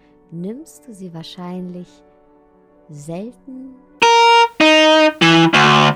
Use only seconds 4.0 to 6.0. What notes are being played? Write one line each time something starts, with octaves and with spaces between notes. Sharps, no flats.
A#4
D#4
E3
D2